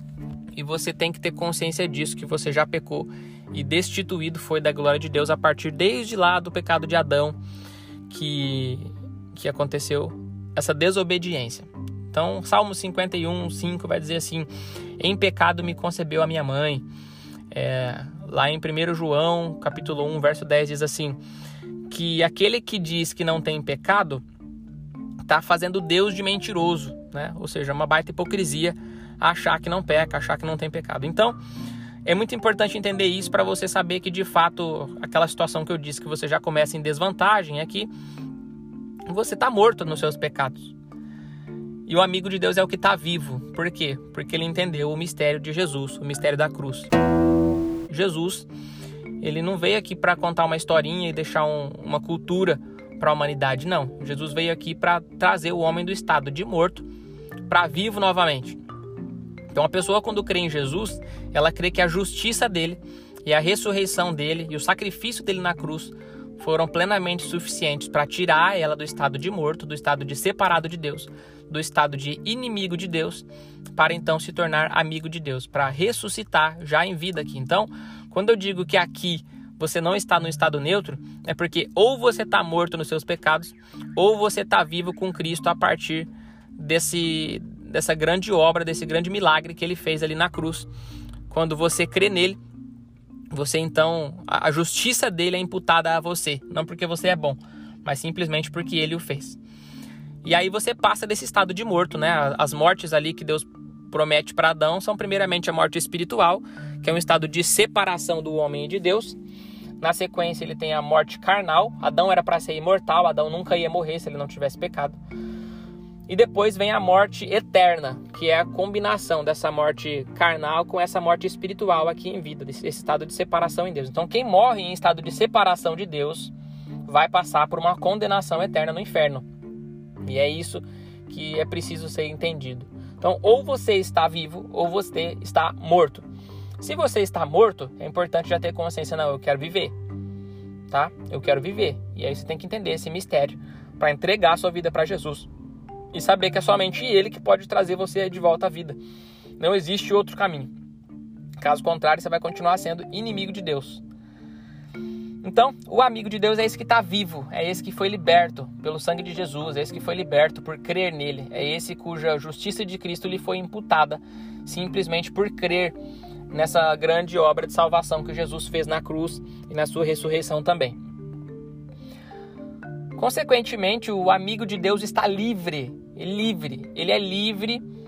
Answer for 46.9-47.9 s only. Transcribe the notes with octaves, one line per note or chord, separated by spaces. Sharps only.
E2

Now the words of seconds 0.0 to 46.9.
e você tem que ter consciência disso, que você já pecou e destituído foi da glória de Deus a partir desde lá do pecado de Adão que, que aconteceu essa desobediência. Então, Salmo 51, 5 vai dizer assim: Em pecado me concebeu a minha mãe. É, lá em 1 João, capítulo 1, verso 10, diz assim: Que aquele que diz que não tem pecado está fazendo Deus de mentiroso, né? Ou seja, uma baita hipocrisia achar que não peca, achar que não tem pecado. Então, é muito importante entender isso para você saber que de fato aquela situação que eu disse que você já começa em desvantagem é que você está morto nos seus pecados. E o amigo de Deus é o que está vivo. Por quê? Porque ele entendeu o mistério de Jesus, o mistério da cruz.